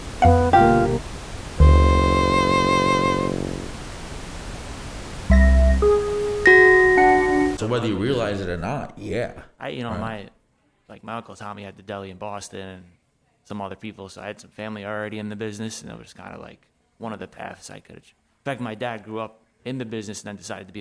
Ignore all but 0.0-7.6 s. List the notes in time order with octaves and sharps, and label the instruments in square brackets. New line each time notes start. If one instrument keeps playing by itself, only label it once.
[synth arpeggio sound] F2 F5 F#5 [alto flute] B3
[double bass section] G1 B2 A#3 [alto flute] F4 [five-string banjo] G4
[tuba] F#1 [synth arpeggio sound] D2 [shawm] C5
[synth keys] C2 E5 A#6
G#4
[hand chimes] F#4 A#6
[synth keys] D4 F#5 C#7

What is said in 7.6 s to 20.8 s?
So whether you realize it or not, yeah. I, you know, my like my uncle Tommy had the deli in Boston and some other people, so I had some family already in the business, and it was kind of like one of the paths I could. have In fact, my dad grew up in the business and then decided to be